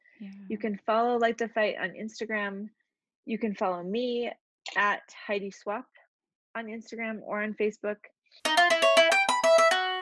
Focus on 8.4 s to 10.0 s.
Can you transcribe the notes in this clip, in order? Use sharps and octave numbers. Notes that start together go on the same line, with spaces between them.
D#4
F4
E4
C#5
E4
G5
B5
E5
E5
F#4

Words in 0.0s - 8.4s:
Yeah. You can follow Light the Fight on Instagram. You can follow me at Heidi Swapp on Instagram or on Facebook.